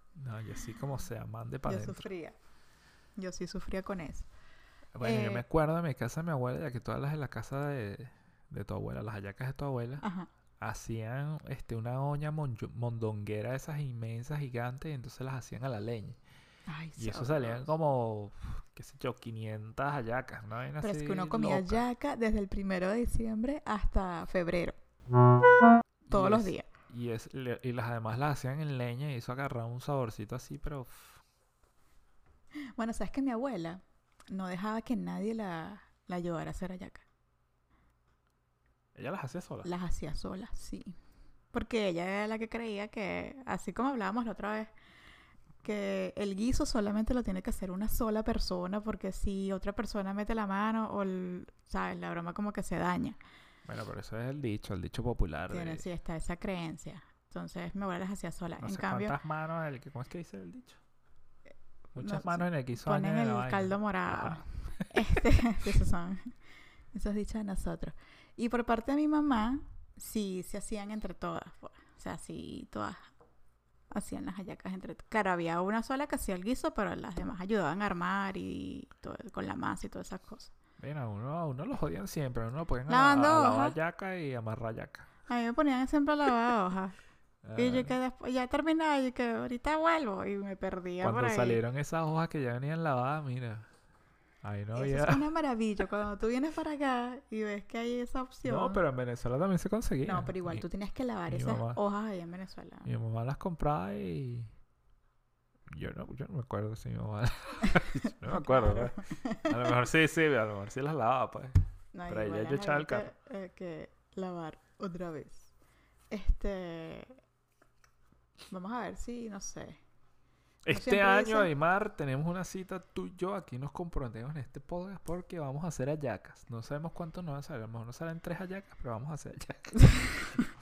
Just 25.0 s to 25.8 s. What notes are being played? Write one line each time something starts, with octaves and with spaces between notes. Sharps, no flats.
B2
B4
A#3